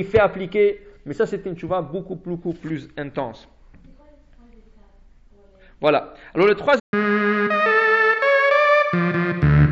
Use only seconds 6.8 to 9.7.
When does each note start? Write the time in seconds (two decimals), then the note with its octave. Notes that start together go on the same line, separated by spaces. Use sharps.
6.93 G#3
7.50 D#5
7.66 A4
8.22 C#5
8.51 D5
8.93 F3
9.14 F3
9.42 D2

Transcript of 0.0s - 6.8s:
il fait appliquer, mais ça c'est une tchouva beaucoup, beaucoup plus intense. Voilà. Alors les trois